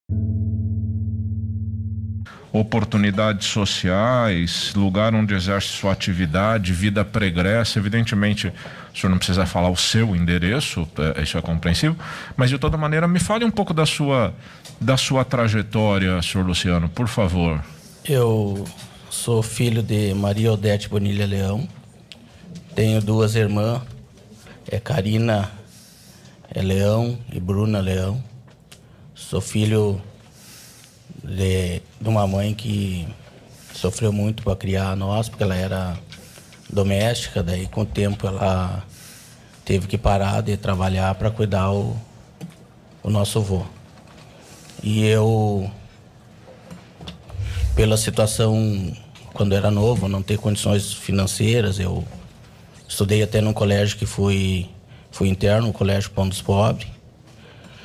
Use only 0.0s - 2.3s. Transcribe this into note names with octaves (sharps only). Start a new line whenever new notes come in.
F2 G#2 A3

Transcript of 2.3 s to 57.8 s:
oportunidades sociais, lugar onde exerce sua atividade, vida pregressa. Evidentemente, o senhor não precisa falar o seu endereço, é, isso é compreensível, mas de toda maneira, me fale um pouco da sua, da sua trajetória, senhor Luciano, por favor. Eu sou filho de Maria Odete Bonilha Leão, tenho duas irmãs, é Karina é Leão e Bruna Leão. Sou filho de, de uma mãe que sofreu muito para criar nós, porque ela era doméstica, daí com o tempo ela teve que parar de trabalhar para cuidar o, o nosso avô. E eu, pela situação quando era novo, não ter condições financeiras, eu estudei até num colégio que fui, fui interno, o Colégio Pão dos Pobres.